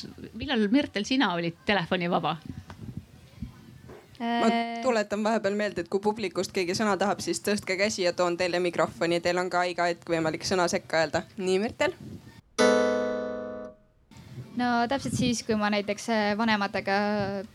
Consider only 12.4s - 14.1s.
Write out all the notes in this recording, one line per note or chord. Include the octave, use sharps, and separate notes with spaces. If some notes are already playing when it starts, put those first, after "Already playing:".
G#2 B3 A4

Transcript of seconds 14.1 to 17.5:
no täpselt siis, kui ma näiteks äh, vanematega